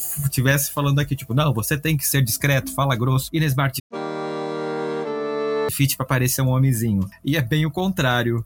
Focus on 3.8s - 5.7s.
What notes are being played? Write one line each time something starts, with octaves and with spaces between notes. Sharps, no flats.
D#3 G3 A#3
D3 A3 D4 A4